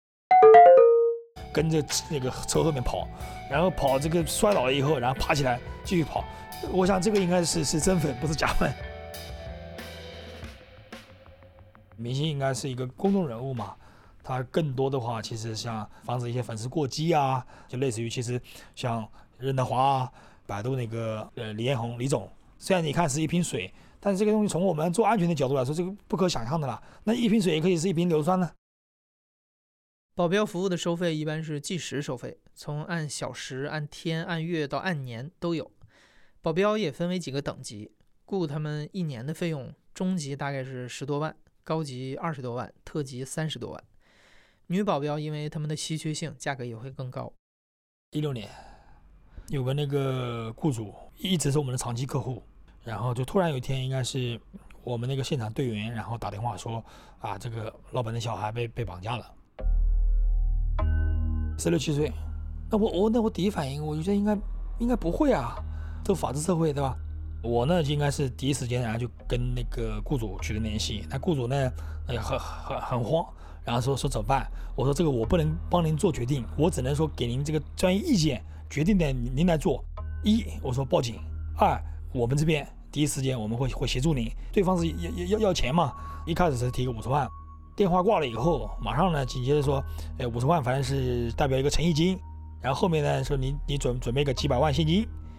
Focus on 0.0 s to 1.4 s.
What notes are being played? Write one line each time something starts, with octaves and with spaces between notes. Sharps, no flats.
F#5
A4
F5
C5
A#4